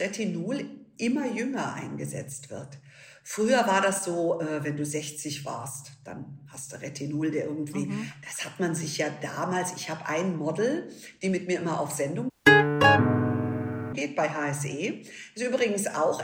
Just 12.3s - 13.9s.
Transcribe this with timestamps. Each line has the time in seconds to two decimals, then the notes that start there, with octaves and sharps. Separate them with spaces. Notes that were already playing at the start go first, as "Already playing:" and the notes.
12.46 D3 G#4
12.81 G#2 C#5 G#5
12.98 B2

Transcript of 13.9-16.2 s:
geht bei HSE. Ist übrigens auch